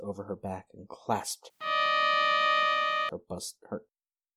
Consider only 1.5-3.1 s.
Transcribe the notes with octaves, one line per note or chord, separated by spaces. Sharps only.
D5 D#5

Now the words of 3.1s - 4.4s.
her bust her